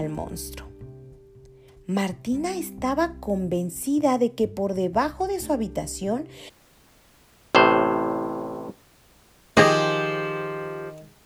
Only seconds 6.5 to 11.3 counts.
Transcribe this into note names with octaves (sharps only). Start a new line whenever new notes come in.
A1 A2 C3 C5
D#3 F3 G4 G#4 D#5